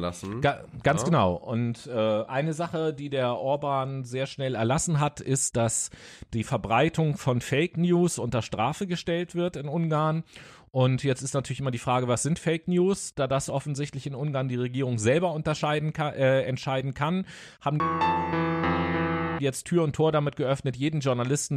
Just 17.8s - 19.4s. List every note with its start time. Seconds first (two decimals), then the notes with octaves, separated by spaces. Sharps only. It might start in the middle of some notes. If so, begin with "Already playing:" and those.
Already playing: F2 E3 C#6
18.01 F2 A5
18.33 E3
18.63 F2
18.94 E3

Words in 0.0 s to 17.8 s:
lassen. Ga ganz ja. genau. Und äh, eine Sache, die der Orban sehr schnell erlassen hat, ist, dass die Verbreitung von Fake News unter Strafe gestellt wird in Ungarn. Und jetzt ist natürlich immer die Frage, was sind Fake News? Da das offensichtlich in Ungarn die Regierung selber unterscheiden kann, äh, entscheiden kann, haben